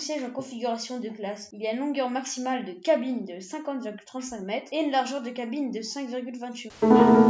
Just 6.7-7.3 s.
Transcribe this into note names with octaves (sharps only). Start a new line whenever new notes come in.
A3
B3
A#3
A3
A#3